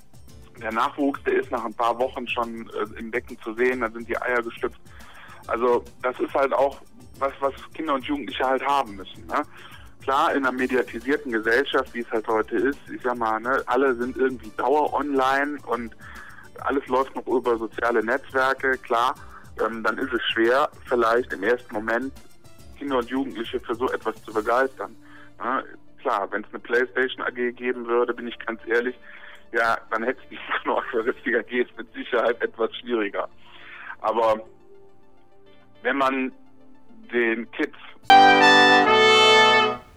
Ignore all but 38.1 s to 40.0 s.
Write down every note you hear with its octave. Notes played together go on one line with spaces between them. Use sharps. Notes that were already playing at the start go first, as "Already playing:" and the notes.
Already playing: D3 G3 B3 G5
A5
B2 A3 A4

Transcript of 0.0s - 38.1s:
der Nachwuchs, der ist nach ein paar Wochen schon äh, im Becken zu sehen, da sind die Eier geschlüpft. Also das ist halt auch was, was Kinder und Jugendliche halt haben müssen. Ne? Klar, in einer mediatisierten Gesellschaft, wie es halt heute ist, ich sag mal, ne, alle sind irgendwie dauer online und alles läuft noch über soziale Netzwerke, klar, ähm, dann ist es schwer, vielleicht im ersten Moment Kinder und Jugendliche für so etwas zu begeistern. Ja, klar, wenn es eine Playstation AG geben würde, bin ich ganz ehrlich, ja, dann hätte die Aquaristik AG mit Sicherheit etwas schwieriger. Aber wenn man den Kids